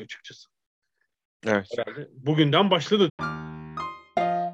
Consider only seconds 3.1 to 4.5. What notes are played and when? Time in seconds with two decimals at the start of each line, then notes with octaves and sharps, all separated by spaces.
3.19 D#2 D6 F6
3.77 C6 D#6
4.17 F3 D#5 F5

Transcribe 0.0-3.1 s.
açıkçası. Evet. Herhalde bugünden başladı